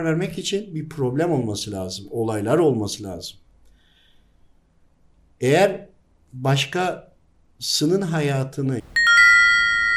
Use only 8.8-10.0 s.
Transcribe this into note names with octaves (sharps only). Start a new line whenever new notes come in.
A#6
F6
B6